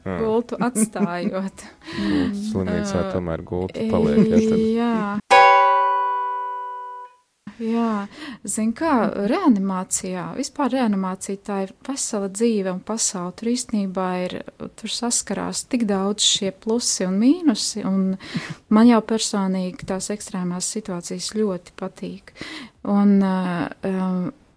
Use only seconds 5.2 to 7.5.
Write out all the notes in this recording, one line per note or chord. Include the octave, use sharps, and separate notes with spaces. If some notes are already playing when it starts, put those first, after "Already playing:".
G4 B4 C#5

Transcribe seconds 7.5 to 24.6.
jā. Zin kā, reanimācijā, vispār reanimācija tā ir vesela dzīve un pasauli. Tur īstenībā ir, tur saskarās tik daudz šie plusi un mīnusi, un man jau personīgi tās ekstrēmās situācijas ļoti patīk. Un, uh,